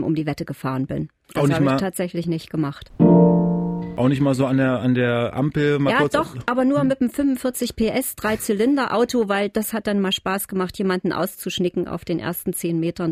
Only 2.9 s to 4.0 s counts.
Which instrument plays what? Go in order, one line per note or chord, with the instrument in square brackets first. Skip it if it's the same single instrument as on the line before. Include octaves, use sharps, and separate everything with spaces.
[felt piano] F3 A3 D4 A#4